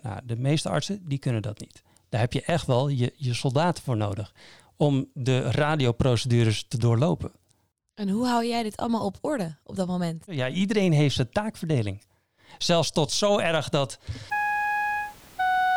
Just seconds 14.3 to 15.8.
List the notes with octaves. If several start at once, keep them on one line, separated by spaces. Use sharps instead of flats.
G#5
F#5